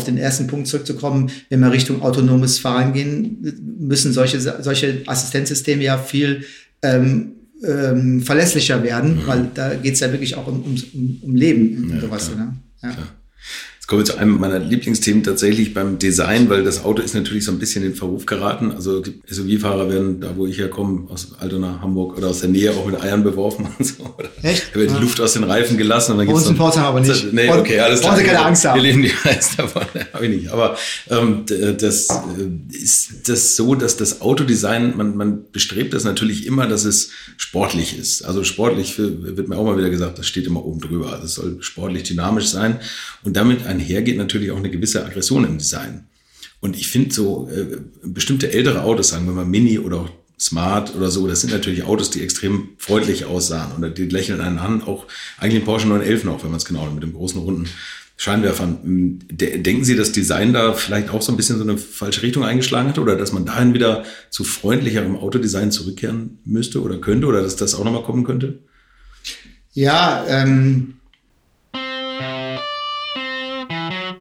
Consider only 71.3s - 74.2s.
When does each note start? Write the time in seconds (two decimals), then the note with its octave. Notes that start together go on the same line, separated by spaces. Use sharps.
71.74 C4
72.20 C3
72.57 D5
73.16 C4
73.70 E3
73.90 F#3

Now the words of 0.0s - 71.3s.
den ersten Punkt zurückzukommen, wenn wir Richtung autonomes Fahren gehen, müssen solche, solche Assistenzsysteme ja viel ähm, ähm, verlässlicher werden, mhm. weil da geht's ja wirklich auch um, um, um Leben und ja, sowas. Ne? Ja. Jetzt kommen wir zu einem meiner Lieblingsthemen tatsächlich beim Design, weil das Auto ist natürlich so ein bisschen in Verruf geraten. Also SUV-Fahrer werden, da wo ich herkomme, aus Altona, Hamburg oder aus der Nähe auch mit Eiern beworfen und so. Echt? Da wird die Luft aus den Reifen gelassen und dann gibt's uns in Pforzheim aber nicht. Nee, okay, alles klar. Keine Angst haben. Wir leben die Angst davon, habe ich nicht. Aber ähm, das äh, ist das so, dass das Autodesign, man, man bestrebt das natürlich immer, dass es sportlich ist. Also sportlich wird mir auch mal wieder gesagt, das steht immer oben drüber. Also es soll sportlich dynamisch sein und damit einhergeht natürlich auch eine gewisse Aggression im Design. Und ich finde so äh, bestimmte ältere Autos, sagen wir mal Mini oder auch Smart oder so, das sind natürlich Autos, die extrem freundlich aussahen oder die lächeln einen an, auch eigentlich ein Porsche 911 noch, wenn man es genau mit dem großen runden Scheinwerfern. Hm, denken Sie, dass Design da vielleicht auch so ein bisschen so eine falsche Richtung eingeschlagen hat oder dass man dahin wieder zu freundlicherem Autodesign zurückkehren müsste oder könnte oder dass das auch nochmal kommen könnte? Ja, ähm,